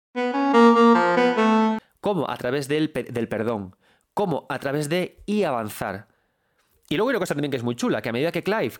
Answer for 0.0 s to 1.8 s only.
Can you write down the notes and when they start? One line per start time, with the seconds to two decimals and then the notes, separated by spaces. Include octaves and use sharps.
0.16 B3
0.33 C#4
0.53 A#3
0.75 A#3
0.94 F3
1.17 B3
1.37 A3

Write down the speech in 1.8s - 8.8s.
¿Cómo? A través del, del perdón. ¿Cómo? A través de y avanzar. Y luego hay una cosa también que es muy chula, que a medida que Clive